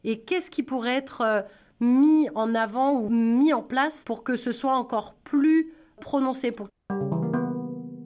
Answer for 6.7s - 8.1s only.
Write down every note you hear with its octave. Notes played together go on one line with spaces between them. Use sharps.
G3
C#3
E3
A#3
B3